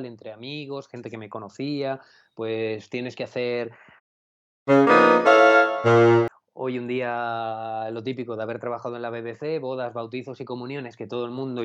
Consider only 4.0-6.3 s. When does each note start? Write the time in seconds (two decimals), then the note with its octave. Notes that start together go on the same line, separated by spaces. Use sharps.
4.69 C#3
4.87 F3 A#3 B3 D4 D#4
5.25 E4 A4 C#5 F5
5.85 A#2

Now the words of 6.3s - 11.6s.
hoy en día lo típico de haber trabajado en la BBC, bodas, bautizos y comuniones, que todo el mundo